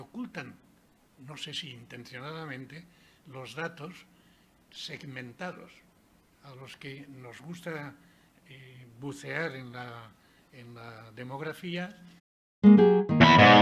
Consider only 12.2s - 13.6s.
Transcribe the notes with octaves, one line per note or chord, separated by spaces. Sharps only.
G#3 A#3
F#3 G4 G#4
D#3 A#3
E2 B5
G#2 B2 D5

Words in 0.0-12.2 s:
ocultan, no sé si intencionadamente, los datos segmentados a los que nos gusta eh, bucear en la, demografía,